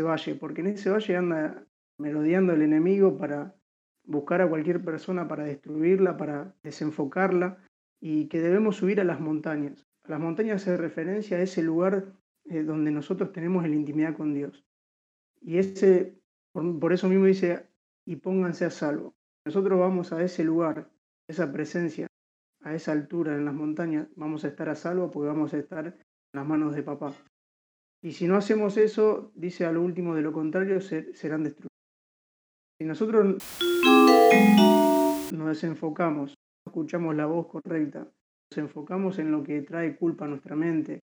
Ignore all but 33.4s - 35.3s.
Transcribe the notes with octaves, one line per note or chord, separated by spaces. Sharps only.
F4
C4 E4 G#4 G5 D6
A4 B4 F5 G5
F#3 G#3 B3 G#5
D4 F#4 E5 A#5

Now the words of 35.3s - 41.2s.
nos desenfocamos, escuchamos la voz correcta, nos enfocamos en lo que trae culpa a nuestra mente,